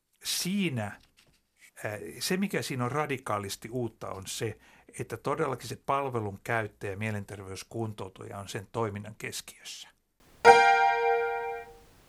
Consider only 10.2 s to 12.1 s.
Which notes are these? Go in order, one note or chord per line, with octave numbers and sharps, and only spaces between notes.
A#4 F5 G5